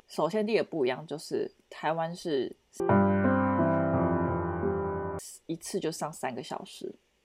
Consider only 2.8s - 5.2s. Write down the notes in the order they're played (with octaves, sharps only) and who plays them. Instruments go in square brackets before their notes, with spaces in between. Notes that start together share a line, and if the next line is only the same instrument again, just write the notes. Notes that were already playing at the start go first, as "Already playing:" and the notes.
Already playing: [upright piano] F3 G4
G2
C4
E3
F2
F2
G3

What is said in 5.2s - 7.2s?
一次就上三个小时，